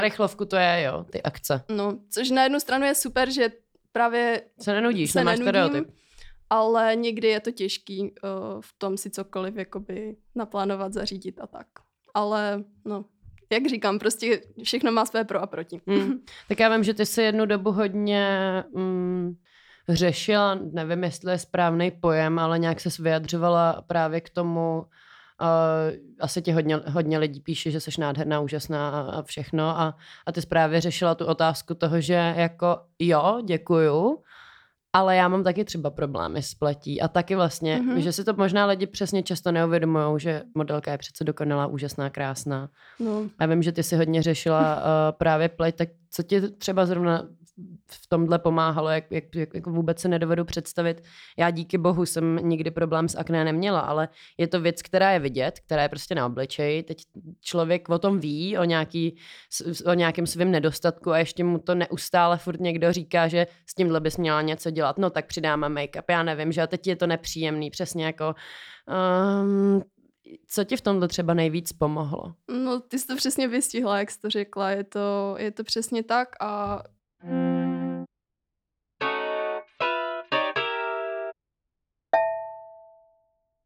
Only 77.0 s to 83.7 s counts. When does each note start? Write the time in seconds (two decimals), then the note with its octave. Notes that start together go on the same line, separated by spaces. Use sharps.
77.25 F3 C4
79.01 A3 C#4 D#4 F#4
79.80 F4 B4 E5
80.32 D#4 G4 C#5 D5
80.56 E4 G4 A#4 E5
82.13 E5 A5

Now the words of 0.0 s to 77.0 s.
rychlovku to je, jo, ty akce. No, což na jednu stranu je super, že právě... Se nenudíš, se nemáš nenudím, stereotyp. Ale někdy je to těžký uh, v tom si cokoliv jakoby naplánovat, zařídit a tak. Ale no, jak říkám, prostě všechno má své pro a proti. Mm. Tak já vím, že ty jsi jednu dobu hodně mm, řešila, nevím, jestli je správný pojem, ale nějak se vyjadřovala právě k tomu, Uh, asi ti hodně, hodně lidí píše, že jsi nádherná, úžasná a, a všechno a, a ty právě řešila tu otázku toho, že jako jo, děkuju, ale já mám taky třeba problémy s pletí a taky vlastně, mm-hmm. že si to možná lidi přesně často neuvědomují, že modelka je přece dokonalá, úžasná, krásná. No. Já vím, že ty si hodně řešila uh, právě pleť, tak co ti třeba zrovna v tomhle pomáhalo, jak, jak, jak, jak vůbec se nedovedu představit. Já díky bohu jsem nikdy problém s akné neměla, ale je to věc, která je vidět, která je prostě na obličeji. Teď člověk o tom ví, o, nějaký, o nějakém svém nedostatku a ještě mu to neustále furt někdo říká, že s tímhle bys měla něco dělat. No tak přidáme make-up, já nevím, že a teď je to nepříjemný, přesně jako... Um, co ti v tomto třeba nejvíc pomohlo? No, ty jsi to přesně vystihla, jak jsi to řekla. Je to, je to přesně tak a